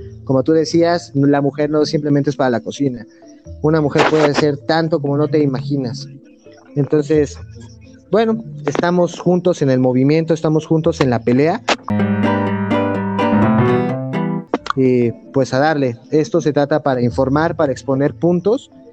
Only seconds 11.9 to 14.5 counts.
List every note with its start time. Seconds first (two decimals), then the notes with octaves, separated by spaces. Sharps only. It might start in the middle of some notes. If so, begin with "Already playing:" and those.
Already playing: G#2
11.99 G3
12.23 A#3 D4 G4 B4
12.47 G3
12.71 A#3 D4 G4 B4
12.94 G3
13.19 A#3 D4 G4 B4
13.32 G#2
13.42 A2 C3
13.58 B2
13.65 E3 G3 B3
13.89 C3
14.13 E3 G3 B3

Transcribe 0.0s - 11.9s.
Como tú decías, la mujer no simplemente es para la cocina. Una mujer puede ser tanto como no te imaginas. Entonces, bueno, estamos juntos en el movimiento, estamos juntos en la pelea